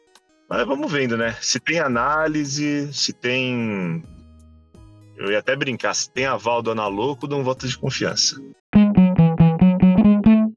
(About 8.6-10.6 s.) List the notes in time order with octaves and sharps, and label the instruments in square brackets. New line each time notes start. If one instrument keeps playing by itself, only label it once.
[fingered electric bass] G#3
F#3
E3
E3
F#3
F#3
A3
G#3
A3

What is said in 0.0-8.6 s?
Mas vamos vendo, né? Se tem análise, se tem. Eu ia até brincar, se tem aval do Analoco, dou um voto de confiança.